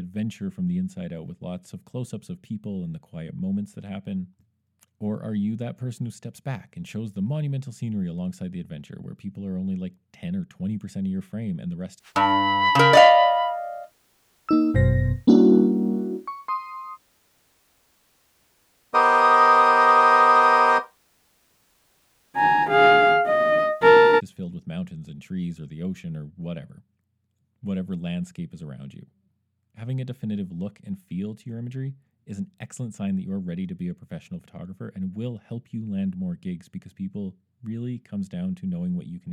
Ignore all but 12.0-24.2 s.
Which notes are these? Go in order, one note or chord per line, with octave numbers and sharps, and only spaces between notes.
G2 B5
C#3 A#4
D5 D#5 F5
A#3 D#4 E6
G1 F#2 B2 C5 A#6
G3 A#3 C#4 D4 E4 F#4
C#6
C6 D#6
B3 G4 A#4 C5 D#5 D#6
G#5 A#5
G#4 F5
D#5
A#4 A5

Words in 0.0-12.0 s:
adventure from the inside out with lots of close ups of people and the quiet moments that happen? Or are you that person who steps back and shows the monumental scenery alongside the adventure, where people are only like 10 or 20% of your frame and the rest